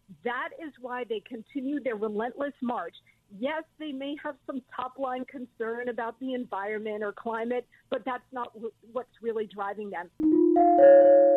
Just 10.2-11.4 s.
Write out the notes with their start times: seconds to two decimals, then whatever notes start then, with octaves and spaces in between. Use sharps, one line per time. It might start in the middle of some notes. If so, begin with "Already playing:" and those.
Already playing: D#4
10.32 F4
10.56 F5
10.78 C#5
11.01 C#5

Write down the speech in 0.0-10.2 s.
That is why they continue their relentless march. Yes, they may have some top line concern about the environment or climate, but that's not what's really driving them.